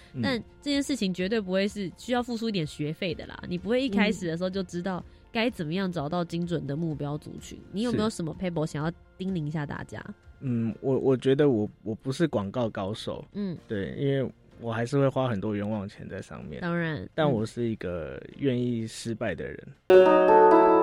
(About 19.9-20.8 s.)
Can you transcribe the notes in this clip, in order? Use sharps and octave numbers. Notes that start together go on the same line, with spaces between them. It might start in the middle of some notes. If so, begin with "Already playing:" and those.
Already playing: F#3
D#4
A4
E4